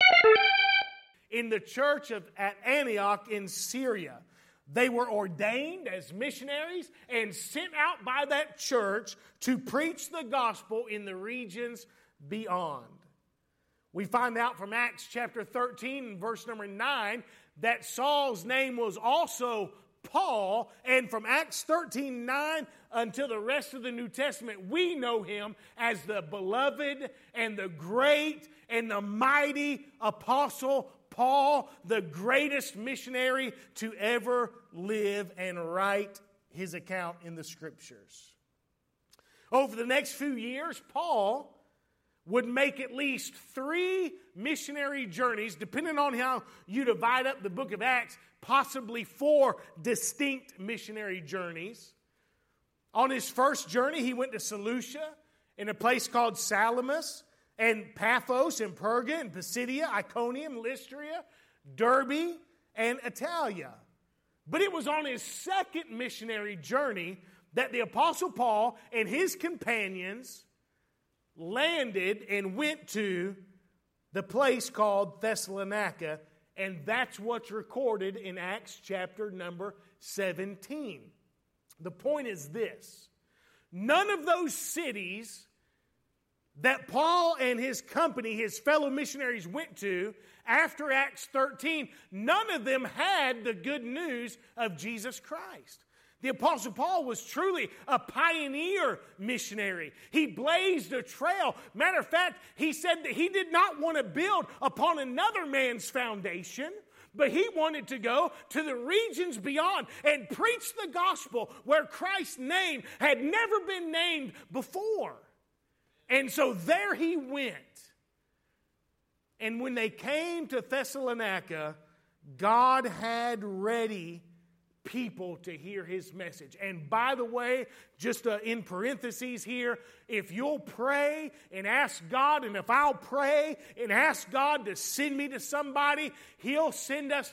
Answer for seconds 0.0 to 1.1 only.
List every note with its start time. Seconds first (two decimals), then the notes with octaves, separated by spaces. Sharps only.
0.01 F#5
0.12 F5
0.24 A4
0.36 G5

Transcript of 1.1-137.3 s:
in the church of, at Antioch in Syria. They were ordained as missionaries and sent out by that church to preach the gospel in the regions beyond. We find out from Acts chapter 13, verse number 9, that Saul's name was also Paul, and from Acts 13 9 until the rest of the New Testament, we know him as the beloved and the great and the mighty apostle Paul, the greatest missionary to ever live and write his account in the scriptures. Over the next few years, Paul would make at least three missionary journeys, depending on how you divide up the book of Acts, possibly four distinct missionary journeys. On his first journey, he went to Seleucia in a place called Salamis and Paphos and Perga and Pisidia, Iconium, Lystria, Derbe, and Attalia. But it was on his second missionary journey that the Apostle Paul and his companions landed and went to the place called Thessalonica, and that's what's recorded in Acts chapter number 17. The point is this none of those cities that Paul and his company, his fellow missionaries, went to after Acts 13, none of them had the good news of Jesus Christ. The Apostle Paul was truly a pioneer missionary. He blazed a trail. Matter of fact, he said that he did not want to build upon another man's foundation, but he wanted to go to the regions beyond and preach the gospel where Christ's name had never been named before. And so there he went. And when they came to Thessalonica, God had ready people to hear his message. And by the way, just uh, in parentheses here, if you'll pray and ask God, and if I'll pray and ask God to send me to somebody, he'll send us